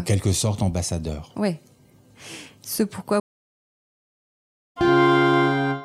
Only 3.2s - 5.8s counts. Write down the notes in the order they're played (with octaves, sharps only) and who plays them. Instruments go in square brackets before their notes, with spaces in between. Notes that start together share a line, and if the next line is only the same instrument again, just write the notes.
[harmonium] C#3 G5 [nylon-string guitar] F4 [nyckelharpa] F5 C6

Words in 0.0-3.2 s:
quelque sorte ambassadeur. Oui. Ce pourquoi